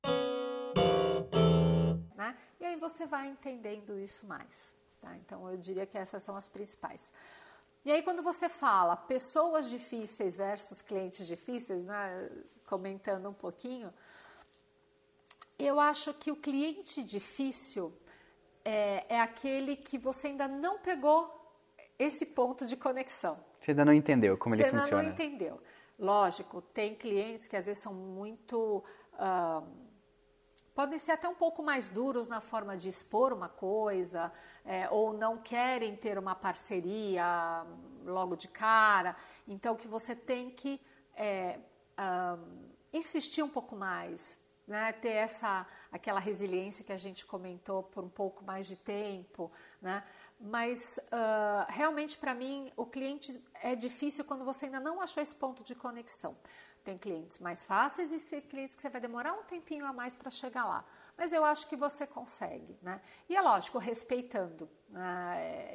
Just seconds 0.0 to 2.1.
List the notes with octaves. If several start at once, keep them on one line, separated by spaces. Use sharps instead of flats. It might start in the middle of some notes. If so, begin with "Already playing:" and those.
B3 C#4
A#1 D#2 F3 B4 C#6 D6
E2 C3 A4 D6